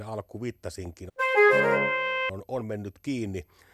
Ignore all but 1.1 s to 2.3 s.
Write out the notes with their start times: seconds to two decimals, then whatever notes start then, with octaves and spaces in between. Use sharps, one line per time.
1.19 C5
1.35 G#4
1.50 F2 C#3 G#3 C#4 C5
1.62 A#4
1.71 C5